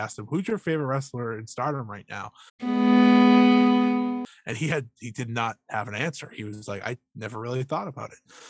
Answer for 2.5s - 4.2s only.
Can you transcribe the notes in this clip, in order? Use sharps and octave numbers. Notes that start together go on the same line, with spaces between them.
G#3 B3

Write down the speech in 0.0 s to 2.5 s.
asked him, "Who's your favorite wrestler in Stardom right now?"